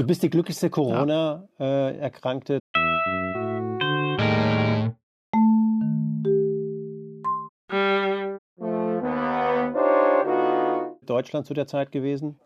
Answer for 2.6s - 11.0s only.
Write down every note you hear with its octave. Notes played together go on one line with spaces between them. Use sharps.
E2 E5
F#2
A2 F#4
D3 C5
D#2 A2 G3 G#3 A#4
A3
D#3
G4
C6
G3
F3 A3
D#2 B3
D4 D#4 F4 G4 C5 C#5
D3 B3 D#4 F4 F#4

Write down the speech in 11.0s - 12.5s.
äh, Deutschland zu der Zeit gewesen?